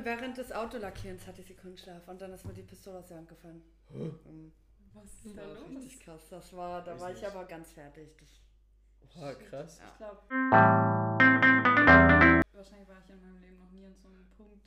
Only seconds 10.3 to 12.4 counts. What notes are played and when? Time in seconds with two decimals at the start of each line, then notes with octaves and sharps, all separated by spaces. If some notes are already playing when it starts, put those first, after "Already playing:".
Already playing: C4
10.52 A2 E3 G3
11.20 C4
11.43 C4
11.65 B3
11.77 D4
11.87 E2 C3 G3 C4
12.09 D4
12.21 C4 E4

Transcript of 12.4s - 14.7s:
wahrscheinlich war ich in meinem Leben noch nie an so einem Punkt,